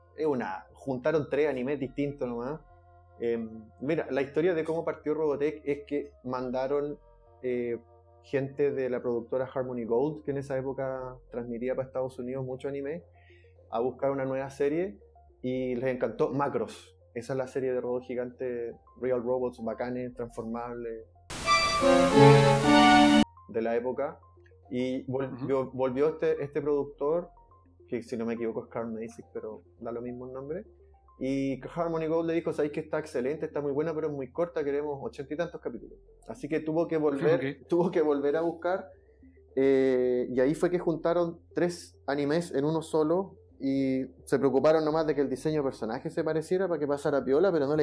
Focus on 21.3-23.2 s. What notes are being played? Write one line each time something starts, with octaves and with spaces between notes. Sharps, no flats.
E5 D6
F3 C4 C#5
C#3 A3 C#4 G#4 A4
A3 D4 F#5 A#5